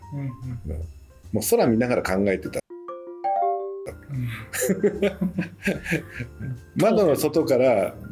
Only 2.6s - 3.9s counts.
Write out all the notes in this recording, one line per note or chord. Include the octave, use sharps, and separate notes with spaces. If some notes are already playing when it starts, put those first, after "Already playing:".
F4
C5 D6
F4
D5 G5
F5
G4
G4